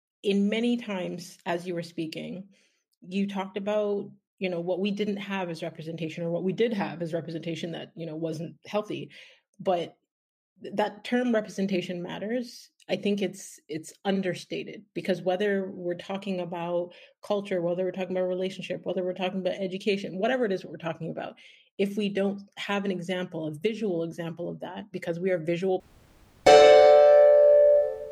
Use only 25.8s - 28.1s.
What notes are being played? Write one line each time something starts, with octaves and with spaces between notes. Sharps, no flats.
A4 C5 D5 F#5